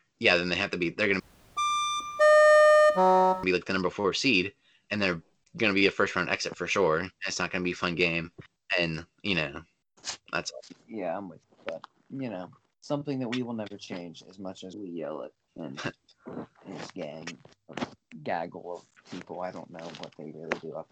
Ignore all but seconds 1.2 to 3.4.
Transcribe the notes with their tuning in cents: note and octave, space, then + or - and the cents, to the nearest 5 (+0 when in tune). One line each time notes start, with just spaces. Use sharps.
D6 +20
D#5 -40
F#3 +10